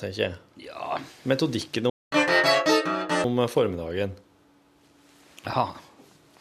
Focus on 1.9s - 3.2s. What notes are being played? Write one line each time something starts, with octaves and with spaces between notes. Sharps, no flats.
C#3 D4 C5
F2 C3 F3
C#3 C#5 E5
D#4 A4
F#2
F2 D4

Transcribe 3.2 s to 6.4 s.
om formiddagen. ja.